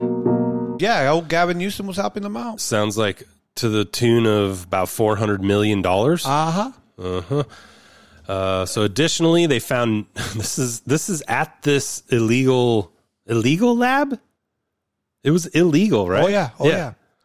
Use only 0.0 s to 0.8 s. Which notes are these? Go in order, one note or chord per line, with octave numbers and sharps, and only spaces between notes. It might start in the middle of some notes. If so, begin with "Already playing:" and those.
Already playing: B2 F#3 A#3
B2 F#3 A#3